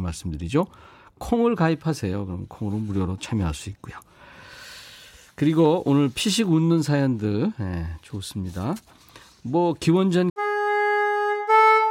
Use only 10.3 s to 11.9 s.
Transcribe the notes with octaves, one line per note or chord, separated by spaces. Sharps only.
G#4
A4